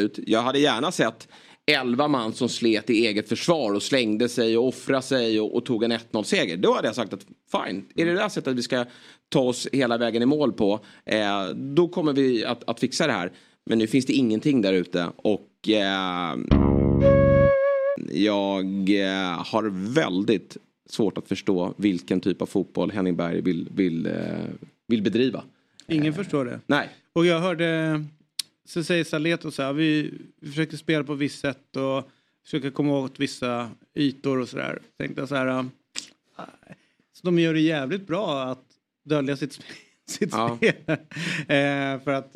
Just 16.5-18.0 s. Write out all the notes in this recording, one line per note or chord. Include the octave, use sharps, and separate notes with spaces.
F#1 C#2
C#5